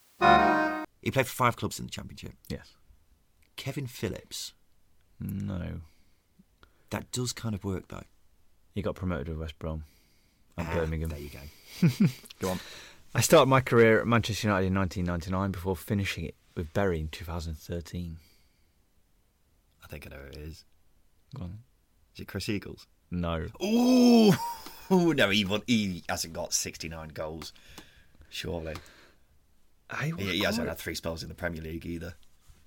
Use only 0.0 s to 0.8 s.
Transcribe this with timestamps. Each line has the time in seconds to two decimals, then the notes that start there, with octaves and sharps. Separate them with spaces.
0.21 D2 G3 F4 F#4 D#6
0.38 D#4